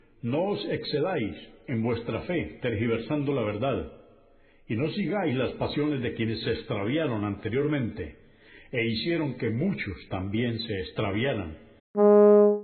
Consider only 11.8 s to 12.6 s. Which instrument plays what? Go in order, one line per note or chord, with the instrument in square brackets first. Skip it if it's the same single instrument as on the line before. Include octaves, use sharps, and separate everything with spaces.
[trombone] G#3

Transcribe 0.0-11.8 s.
no os excedáis en vuestra fe, tergiversando la verdad, y no sigáis las pasiones de quienes se extraviaron anteriormente, e hicieron que muchos también se extraviaran